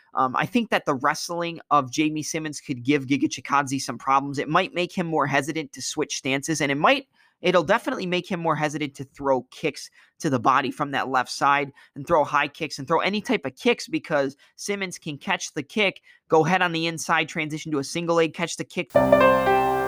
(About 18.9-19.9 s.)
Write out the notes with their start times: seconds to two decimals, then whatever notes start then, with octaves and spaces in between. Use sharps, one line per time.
18.95 C2 C3 D5
19.12 D5
19.20 C5
19.46 G4